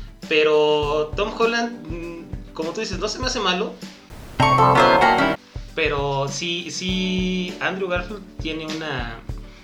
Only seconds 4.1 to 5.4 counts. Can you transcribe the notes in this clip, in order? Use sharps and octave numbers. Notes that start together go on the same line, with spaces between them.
C3 A3 D4 A#5 C#6
F3 G3 A4
D3 F#3 B3 C#4 E4 F4 C5
A#3 D4 E4 F#4 F5 G5 G#5 A#5
D#3 G3 C#4 E4 E6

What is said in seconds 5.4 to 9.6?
pero sí, sí, Andrew Garfield tiene una.